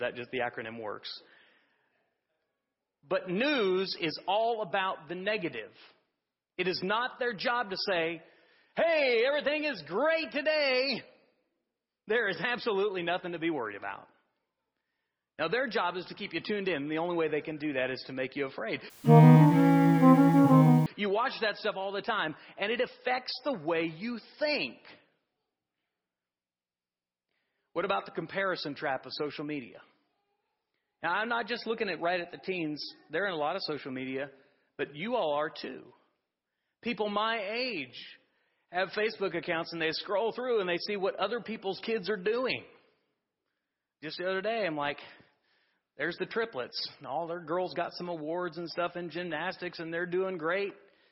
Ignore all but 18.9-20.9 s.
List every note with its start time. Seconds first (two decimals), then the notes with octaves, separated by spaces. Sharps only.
19.06 D#3 A#3
19.21 B3
19.38 D4
19.53 E3 C#4
20.00 C4
20.15 C#4
20.32 C#4
20.47 D#3 C4
20.64 B3